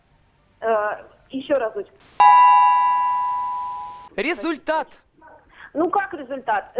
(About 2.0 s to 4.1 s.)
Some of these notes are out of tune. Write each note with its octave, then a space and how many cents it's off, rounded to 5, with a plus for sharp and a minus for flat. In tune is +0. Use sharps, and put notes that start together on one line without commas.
G#5 +0 B5 +5